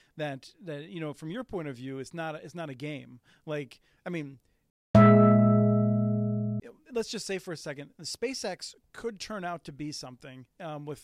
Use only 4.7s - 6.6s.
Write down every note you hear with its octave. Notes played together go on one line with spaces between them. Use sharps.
A#2 G#3 E5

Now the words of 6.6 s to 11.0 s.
Let's just say for a second, SpaceX could turn out to be something um, with